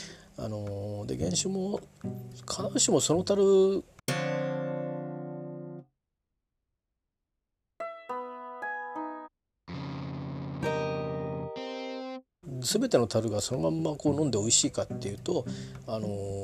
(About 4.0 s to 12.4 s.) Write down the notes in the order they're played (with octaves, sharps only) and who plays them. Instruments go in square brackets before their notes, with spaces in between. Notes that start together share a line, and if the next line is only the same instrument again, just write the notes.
[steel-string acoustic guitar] D3 F3 C4 D4 C#5
[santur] E5
B3
G#5
D#4
[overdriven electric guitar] F2 C#3
[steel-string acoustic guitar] G4 A#4 D#5
[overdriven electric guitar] C4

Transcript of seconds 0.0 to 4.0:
あので原酒も必ずしもその樽